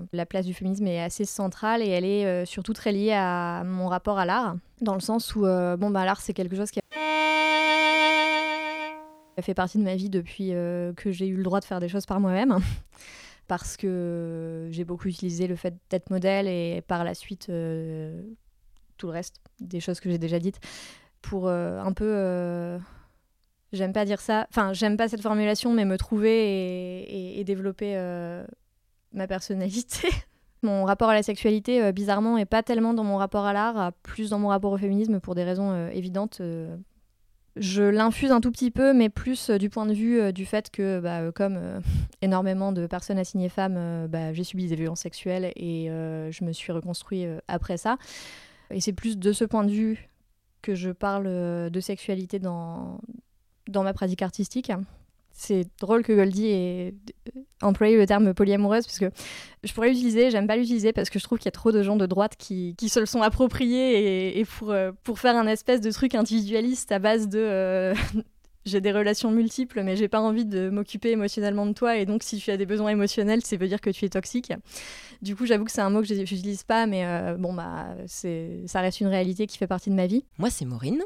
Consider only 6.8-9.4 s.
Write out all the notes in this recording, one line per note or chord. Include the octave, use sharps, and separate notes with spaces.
D#4 D7